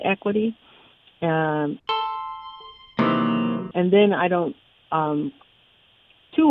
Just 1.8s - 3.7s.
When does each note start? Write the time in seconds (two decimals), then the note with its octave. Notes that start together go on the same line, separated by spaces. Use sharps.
1.89 A4 C6
2.99 C3 D#3 E3 F#3 A#3